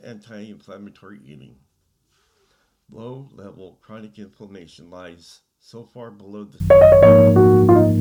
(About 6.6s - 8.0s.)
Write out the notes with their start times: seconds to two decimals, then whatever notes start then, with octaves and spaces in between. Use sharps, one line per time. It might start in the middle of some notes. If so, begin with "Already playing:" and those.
Already playing: G#1 F#2 D#3 F#3
6.70 C#5
6.81 D#5
6.92 C#5
7.03 G#2 F3 A#3 D#4 A#4 C#5
7.36 F#4
7.69 F4
7.75 D#4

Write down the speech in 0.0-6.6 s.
anti inflammatory eating. Low level chronic inflammation lies so far below the